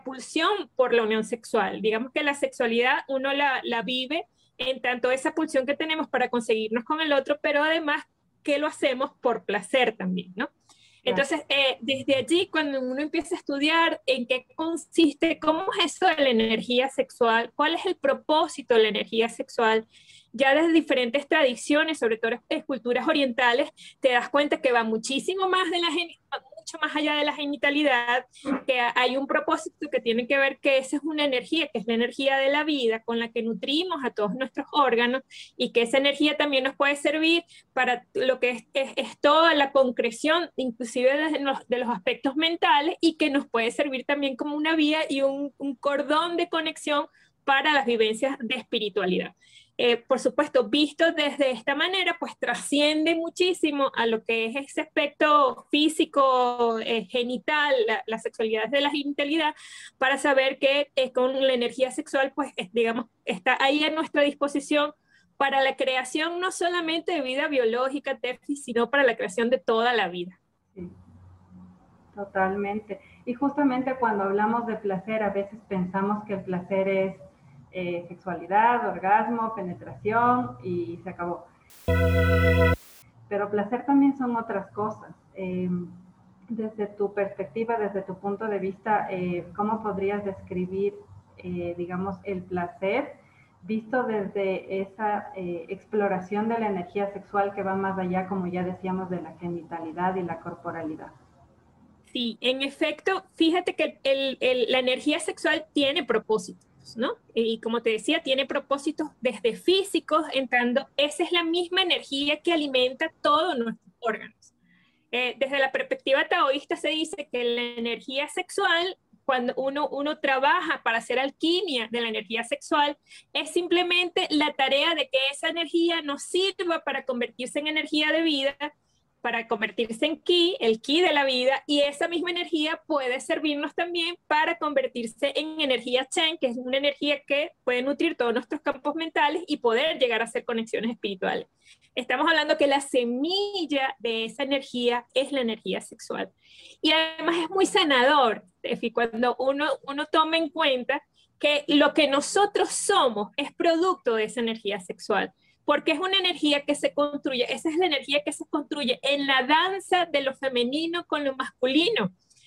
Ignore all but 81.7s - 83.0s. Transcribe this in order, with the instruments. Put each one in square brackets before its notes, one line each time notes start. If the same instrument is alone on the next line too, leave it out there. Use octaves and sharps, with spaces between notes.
[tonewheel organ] F2 B4 E5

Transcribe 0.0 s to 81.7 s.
pulsión por la unión sexual. Digamos que la sexualidad uno la, la vive en tanto esa pulsión que tenemos para conseguirnos con el otro, pero además que lo hacemos por placer también, ¿no? Entonces, eh, desde allí, cuando uno empieza a estudiar en qué consiste, cómo es eso de la energía sexual, cuál es el propósito de la energía sexual, ya desde diferentes tradiciones, sobre todo en culturas orientales, te das cuenta que va muchísimo más de la mucho más allá de la genitalidad, que hay un propósito que tiene que ver que esa es una energía, que es la energía de la vida con la que nutrimos a todos nuestros órganos y que esa energía también nos puede servir para lo que es, toda la concreción, inclusive de los, de los, aspectos mentales y que nos puede servir también como una vía y un, un cordón de conexión para las vivencias de espiritualidad. Eh, por supuesto, visto desde esta manera, pues trasciende muchísimo a lo que es ese aspecto físico, eh, genital, la, sexualidad de la genitalidad, para saber que eh, con la energía sexual, pues digamos, está ahí a nuestra disposición para la creación no solamente de vida biológica, sino para la creación de toda la vida. totalmente. Y justamente cuando hablamos de placer, a veces pensamos que el placer es eh, sexualidad, orgasmo, penetración y se acabó.